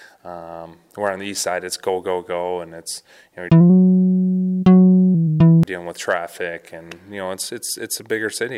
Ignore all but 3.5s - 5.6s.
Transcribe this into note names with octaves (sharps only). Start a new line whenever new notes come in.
E3
F3
F#3
F#3
E3
D#3
E3